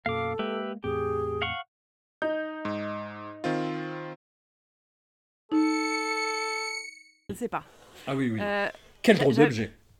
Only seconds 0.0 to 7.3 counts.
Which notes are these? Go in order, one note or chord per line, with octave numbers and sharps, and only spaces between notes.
F#2 B2 A#3 A4 F5 D6
G#3 A#3 G4 B4 E5
E2 A2 C4 G4 G#4
F5 F#5 C#6
D#4 G6
G#2
D#3 C4 F4
D#4 A4 C#7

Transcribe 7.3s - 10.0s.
je sais pas. Ah oui, oui. Euh, Quel gros j'a- objet